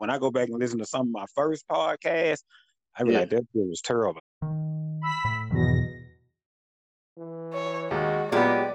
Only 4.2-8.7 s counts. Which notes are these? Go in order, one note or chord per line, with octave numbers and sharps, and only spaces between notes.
D#3
B5 E6 B6
A2
E2 G#2 B2 D#3 F#3 A#6
E3
C#5
D#2 G#3 F#4
A#2 F#3 G#3 B3 G4 D5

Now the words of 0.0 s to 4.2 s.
When I go back and listen to some of my first podcasts, I be yeah. like, that was terrible.